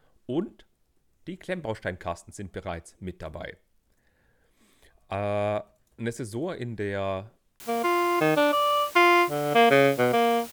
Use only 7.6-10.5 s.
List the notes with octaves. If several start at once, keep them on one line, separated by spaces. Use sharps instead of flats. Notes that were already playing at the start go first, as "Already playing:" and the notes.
A#3
F4
D#3
D4
D5
F4
D3
A#3
C#3
B2
A#3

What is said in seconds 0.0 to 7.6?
und die Klemmbaustein-Carsten sind bereits mit dabei. Äh, ist so, in der,